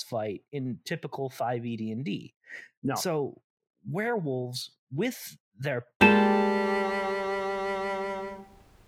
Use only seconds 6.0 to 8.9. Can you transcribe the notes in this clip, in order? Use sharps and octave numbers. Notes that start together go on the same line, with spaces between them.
G3 G#3 A#3 F4 G4 A5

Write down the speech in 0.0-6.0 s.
fight in typical 5e D&D. No. So werewolves with their